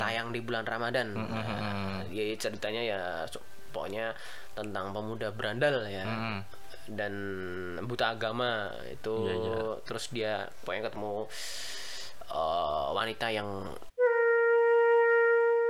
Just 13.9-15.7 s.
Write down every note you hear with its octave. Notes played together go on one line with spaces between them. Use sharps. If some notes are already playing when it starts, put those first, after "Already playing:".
B4
A#4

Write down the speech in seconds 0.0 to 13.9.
tayang di bulan Ramadan. hmm, Nah, ya ceritanya ya pokoknya tentang pemuda berandal ya. Hmm. Dan buta agama itu Iya, iya. terus dia pokoknya ketemu eh, wanita yang